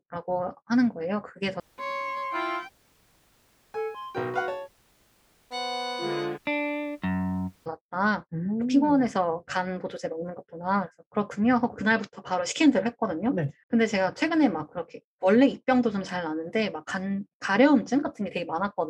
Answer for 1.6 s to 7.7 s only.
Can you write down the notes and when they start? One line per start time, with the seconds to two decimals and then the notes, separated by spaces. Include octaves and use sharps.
1.79 C#5 C6
2.33 E4 F4 G5
3.74 A4 G#5
3.95 C6
4.15 B1 F#4 A#4 G5
4.34 B4 F5 F#5
4.48 C#5 A5
5.52 B3 C5 F#5
6.00 D3 G#3 F4
6.47 D4
7.03 F#2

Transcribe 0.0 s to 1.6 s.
라고 하는 거예요. 그게 더